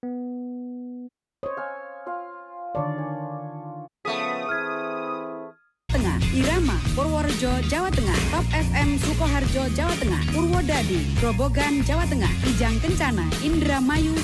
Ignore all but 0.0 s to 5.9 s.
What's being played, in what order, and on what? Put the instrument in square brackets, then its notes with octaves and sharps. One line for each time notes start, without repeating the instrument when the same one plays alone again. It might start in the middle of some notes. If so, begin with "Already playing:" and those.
[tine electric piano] B3
[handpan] C5 C#5 [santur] D#5
[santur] F5 G#5 E6
F4 F5
[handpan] D3 D#3 D5 [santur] D4 C#5
[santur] G#5
[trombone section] C#3 F3 B3 [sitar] A3 G#4 [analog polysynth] D#6 [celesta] B6
[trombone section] E3 C4 E4 [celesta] F6 G#6